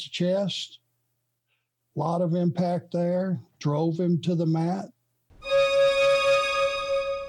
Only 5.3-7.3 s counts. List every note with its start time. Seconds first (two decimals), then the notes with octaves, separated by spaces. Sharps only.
5.46 C#5 D#6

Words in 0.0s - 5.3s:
to chest, a lot of impact there. Drove him to the mat.